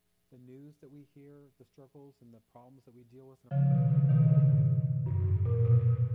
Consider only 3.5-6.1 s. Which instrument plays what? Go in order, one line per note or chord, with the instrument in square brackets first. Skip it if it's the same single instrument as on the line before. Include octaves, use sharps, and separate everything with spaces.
[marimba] C#3 F3
B2 D#3
C#3
B2 D#3
C#3
G#2
F#2
G#2
A#2
B2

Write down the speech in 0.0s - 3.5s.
The news that we hear, the struggles and the problems that we deal with in